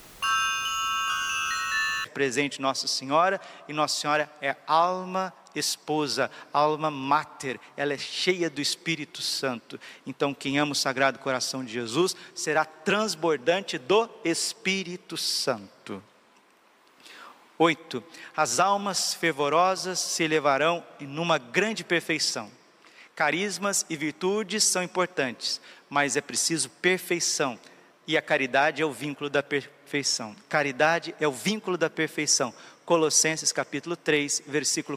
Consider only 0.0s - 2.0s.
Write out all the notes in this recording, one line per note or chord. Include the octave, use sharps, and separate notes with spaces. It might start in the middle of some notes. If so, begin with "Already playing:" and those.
C#6 E6 G6 F7
F#7
D#6 F#6 F7
E7
A#6
A6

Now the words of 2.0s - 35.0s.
de presente Nossa Senhora, e Nossa Senhora é alma esposa, alma mater, ela é cheia do Espírito Santo. Então, quem ama o Sagrado Coração de Jesus será transbordante do Espírito Santo. Oito, as almas fervorosas se elevarão em uma grande perfeição. Carismas e virtudes são importantes, mas é preciso perfeição e a caridade é o vínculo da perfeição. Caridade é o vínculo da perfeição. Colossenses capítulo 3, versículo